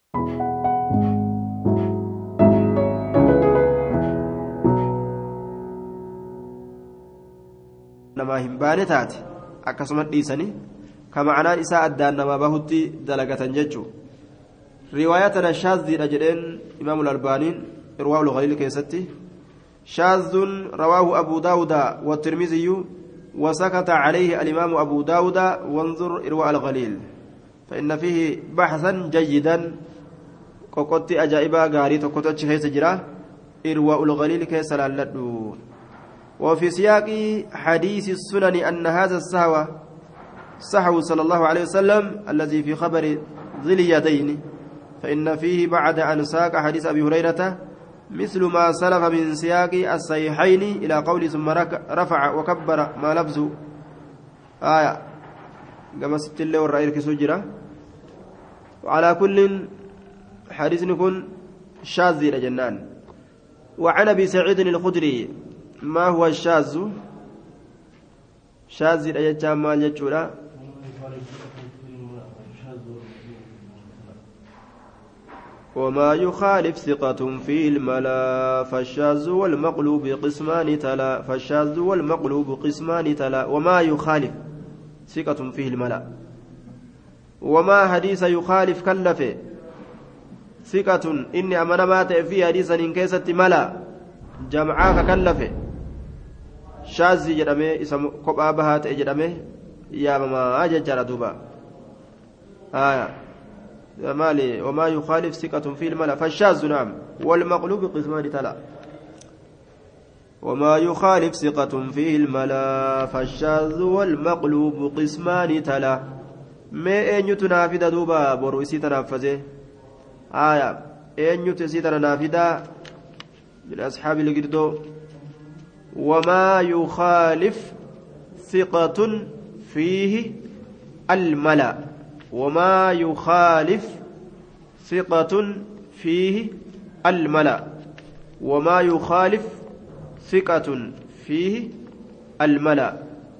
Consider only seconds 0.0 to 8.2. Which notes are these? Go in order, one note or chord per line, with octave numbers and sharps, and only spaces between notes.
E1 E2 E3 B5
F#5
F#5
G#1 G#2 G#3
G#2 F#3 E4
G#1 G#2 F#3 E4 E5
C#5
C#2 C#3 E3 C#5
B4
G#4
B4
E1 E2 E3
B1 B2 F#3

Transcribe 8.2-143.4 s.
namaa hin baane taate akkasuma dhiisanii ka macanaan isaa addaan namaa bahutti dalagatan jechuu riwaayaa tana shaazziidha jedheen imaamu albaaniin irwaa ulgaliil keessatti shaazun rawaahu abuu daawuda والترمذي وسكت عليه الإمام أبو داود وانظر إرواء الغليل فإن فيه بحثا جيدا. قوقت أجائبا غاري تقوتش كيس جرا إرواء الغليل كيس لالدو. وفي سياق حديث السنن أن هذا السهو سهو صلى الله عليه وسلم الذي في خبر ذي اليدين. فإن فيه بعد أن ساق حديث أبي هريرة مثل ما سلف من سياق الصحيحين إلى قول ثم رفع وكبر ما لفظه آية. كما ست الله والرأي كسجرة وعلى كل حديث نكون شاذ جنان. وعن أبي سعيد الخدري ما هو الشاذ؟ شاذ الأججام ما يجورا وما يخالف ثقة فيه الملا فالشاذ والمقلوب قسمان تلا فالشاذ والمقلوب قسمان تلا وما يخالف. ثقة فيه الملأ. وما حديث يخالف كلف. ثقة إني أمن مات في حديث إن كيست ملأ. جمعاك كلف. شاذ جرمي إسم قبا بهات يا ماما أججر دوبا. آية. مالي وما يخالف ثقة في الملأ. فالشاذ نعم. والمقلوب قسمان تلا. وما يخالف ثقة فيه الملا فالشاذ والمقلوب قسمان تلا. ما أن يتنافد دوبا برويسي تنافذة. آية. أن يتسي تنافد من أصحاب القردو. وما يخالف ثقة فيه الملأ. وما يخالف ثقة فيه الملأ. وما يخالف ثقة فيه الملأ